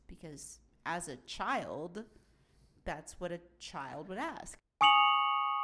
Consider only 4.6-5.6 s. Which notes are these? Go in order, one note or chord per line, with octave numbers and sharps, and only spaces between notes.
G#5 C#6 D#6 C#7 F7 F#7